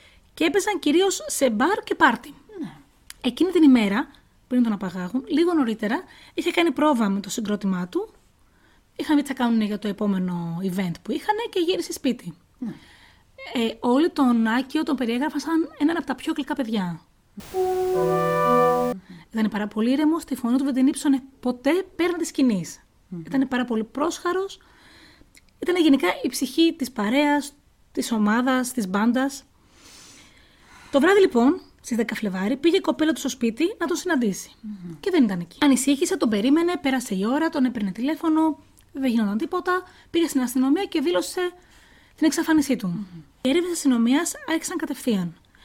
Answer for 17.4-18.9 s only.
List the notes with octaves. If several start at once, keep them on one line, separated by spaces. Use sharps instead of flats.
F#4
E3 B4 D5
B3